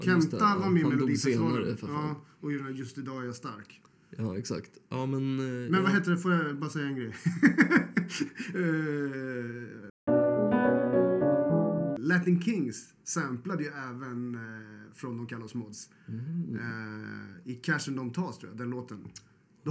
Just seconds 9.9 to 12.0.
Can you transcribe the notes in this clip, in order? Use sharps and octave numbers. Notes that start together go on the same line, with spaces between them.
B2 D4
G#3
B3
B2 C#4
F#3 C#4
C#3 D4
E3 G#3
C#3